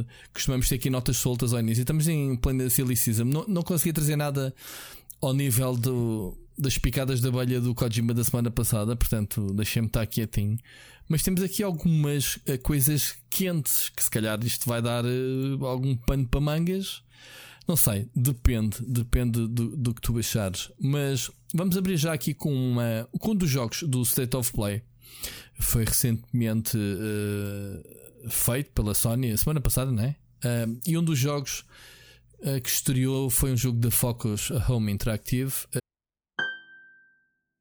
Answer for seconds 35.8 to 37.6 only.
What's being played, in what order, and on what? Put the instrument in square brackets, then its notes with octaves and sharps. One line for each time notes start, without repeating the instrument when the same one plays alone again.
[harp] G6